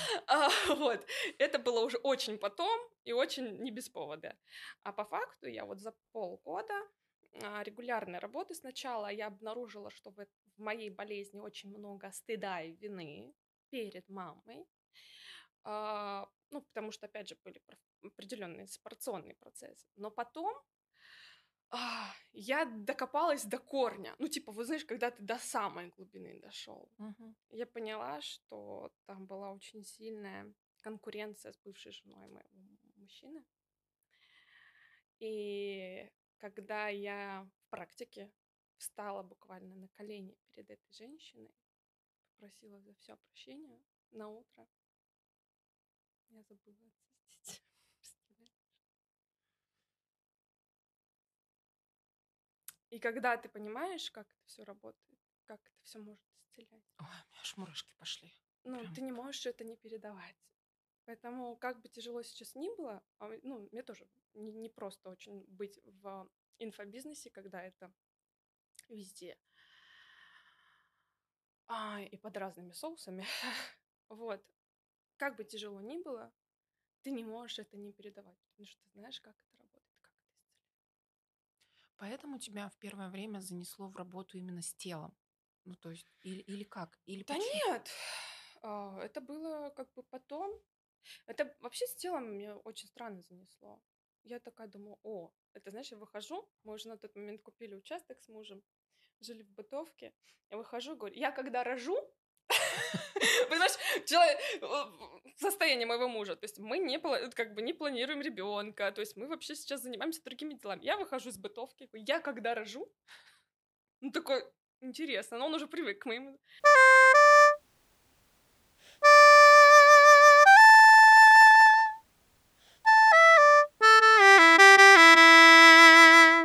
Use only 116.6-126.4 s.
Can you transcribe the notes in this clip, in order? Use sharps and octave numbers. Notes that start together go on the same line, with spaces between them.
D5
C5
D5
D5
G5
A5
A5
E5
D5
A4
A4
G4
E4
G4
G4
E4
E4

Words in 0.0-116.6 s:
А, вот. Это было уже очень потом и очень не без повода. А по факту я вот за полгода а, регулярной работы сначала я обнаружила, что в моей болезни очень много стыда и вины перед мамой. А, ну, потому что, опять же, были определенные сепарационные процессы. Но потом а, я докопалась до корня. Ну, типа, вы знаешь, когда ты до самой глубины дошел, Мгм. я поняла, что там была очень сильная конкуренция с бывшей женой моего мужчины. И когда я в практике встала буквально на колени перед этой женщиной, попросила за все прощения на утро, я забыла. Представляешь? И когда ты понимаешь, как это все работает, как это все может исцелять, Ой, у меня аж мурашки пошли. ну, Прям. ты не можешь это не передавать. Поэтому, как бы тяжело сейчас ни было, а, ну, мне тоже не, не просто очень быть в инфобизнесе, когда это везде. А, и под разными соусами. Вот. Как бы тяжело ни было, ты не можешь это не передавать, потому что ты знаешь, как это работает, как это исцеляет. Поэтому тебя в первое время занесло в работу именно с телом. Ну, то есть, или, или как? Или Да почему? нет, а, это было как бы потом. Это вообще с телом меня очень странно занесло. Я такая думаю, о, это знаешь, я выхожу, мы уже на тот момент купили участок с мужем, жили в бытовке. Я выхожу, говорю, я когда рожу, Понимаешь, человек, состояние моего мужа. То есть мы не, как бы не планируем ребенка. То есть мы вообще сейчас занимаемся другими делами. Я выхожу из бытовки. Я когда рожу, ну такой, интересно, но он уже привык к моему.